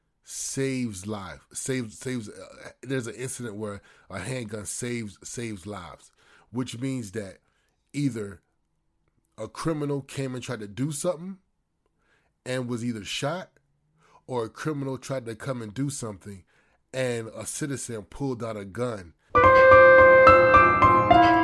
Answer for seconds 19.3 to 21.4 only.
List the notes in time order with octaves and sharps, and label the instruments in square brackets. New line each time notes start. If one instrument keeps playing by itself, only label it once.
[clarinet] B4 [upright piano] D6
[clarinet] C5 [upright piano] C6
[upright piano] D6
C6
E6
D6
C6
[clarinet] E4 [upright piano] F5